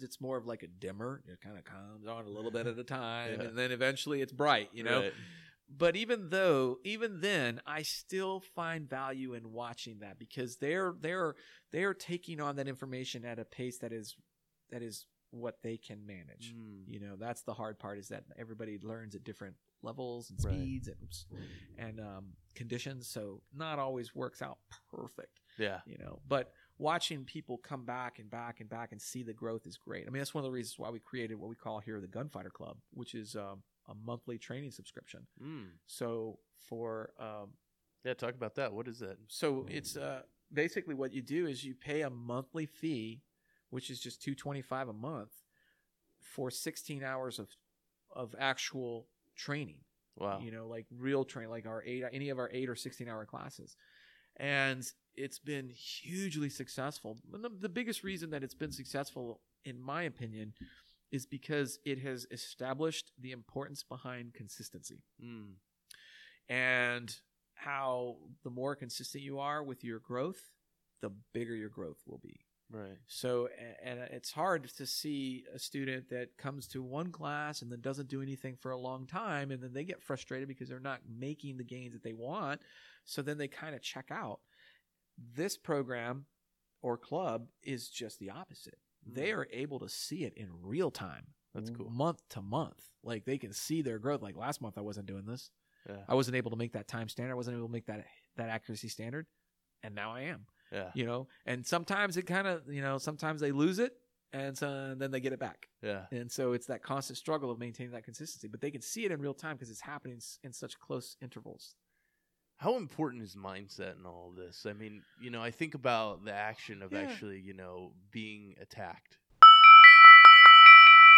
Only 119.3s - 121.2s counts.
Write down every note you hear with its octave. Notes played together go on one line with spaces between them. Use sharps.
E6
D7
B6
E6
E6
E6
D7
D7